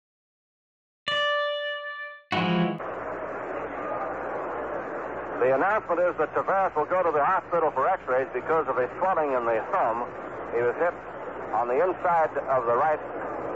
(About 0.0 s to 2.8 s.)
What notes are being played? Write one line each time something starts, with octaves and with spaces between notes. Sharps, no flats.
D5
E3 F3 G#3 E4 F#4